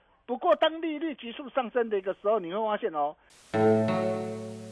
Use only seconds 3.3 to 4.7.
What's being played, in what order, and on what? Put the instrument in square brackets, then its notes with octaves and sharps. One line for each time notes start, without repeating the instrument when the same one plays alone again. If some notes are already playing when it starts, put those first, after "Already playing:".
[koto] A2
F#3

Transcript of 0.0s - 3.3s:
不过当利率急速上升的一个时候，你会发现哦，